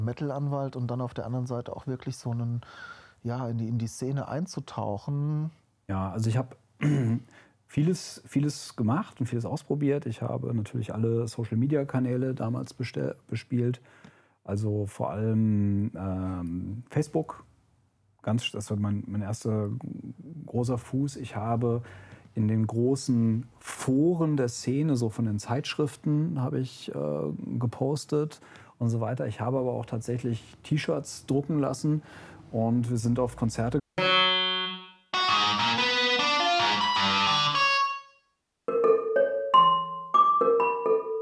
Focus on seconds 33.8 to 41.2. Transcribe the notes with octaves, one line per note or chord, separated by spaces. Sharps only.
F#3
F#4
G#2
A#2
B3
D4
F4
G#2
B5
G2
D3
C#5
A#4
A4
C#5
C6
D6
A#4
B5
A4